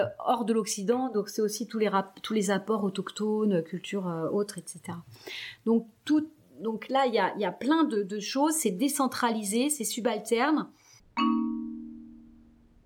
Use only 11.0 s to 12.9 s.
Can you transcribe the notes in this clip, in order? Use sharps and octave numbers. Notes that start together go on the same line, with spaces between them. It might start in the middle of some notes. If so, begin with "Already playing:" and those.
A#3 C#4 D#4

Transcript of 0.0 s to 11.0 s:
hors de l'Occident, donc c'est aussi tous les apports autochtones, culture autres, etc. Donc tout donc là, il y a, plein de, choses, c'est décentralisé, c'est subalterne.